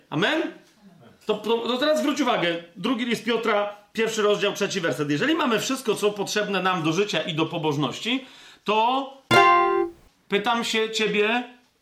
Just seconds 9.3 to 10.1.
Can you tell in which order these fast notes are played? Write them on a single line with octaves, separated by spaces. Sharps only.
F4 F5 G4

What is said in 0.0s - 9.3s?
Amen? To, to, teraz zwróć uwagę. Drugi list Piotra, pierwszy rozdział, trzeci werset. Jeżeli mamy wszystko, co potrzebne nam do życia i do pobożności, to